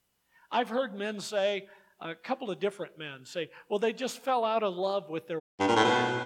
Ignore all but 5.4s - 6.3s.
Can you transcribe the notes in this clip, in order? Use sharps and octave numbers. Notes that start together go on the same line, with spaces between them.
G2
A#2
A2
B2